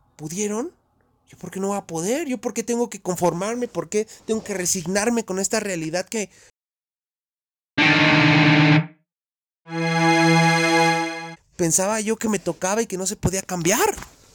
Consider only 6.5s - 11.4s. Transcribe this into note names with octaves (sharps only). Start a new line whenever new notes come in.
D3 D#3
E3 G#5 C7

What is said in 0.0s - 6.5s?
pudieron, ¿yo por qué no voy a poder? ¿Yo por qué tengo que conformarme? ¿Por qué tengo que resignarme con esta realidad que